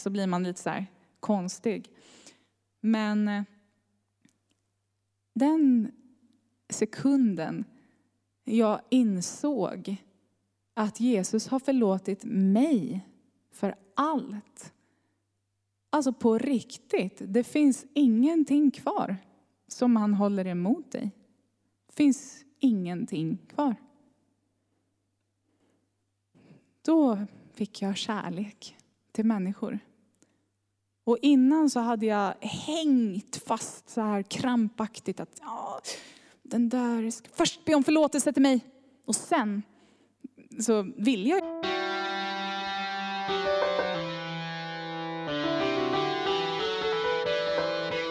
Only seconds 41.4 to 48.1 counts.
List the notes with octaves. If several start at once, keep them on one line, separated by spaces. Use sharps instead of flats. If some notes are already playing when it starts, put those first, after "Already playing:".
Already playing: E4
G3 F#4
F#3 G4
D5
C5
C5
E3
D3 D4
E4
C3 G4
F#4
D3 G4
E3 G4
F#3 A4
A4
E3
B4
E3 D5
D5
C5
E3 B4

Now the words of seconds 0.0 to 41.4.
så blir man lite så här konstig. Men eh, den sekunden jag insåg att Jesus har förlåtit mig för allt. Alltså på riktigt, det finns ingenting kvar som han håller emot dig. Finns ingenting kvar. Då fick jag kärlek till människor. Och innan så hade jag hängt fast så här krampaktigt att ja, den där, ska först be om förlåtelse till mig. Och sen så ville jag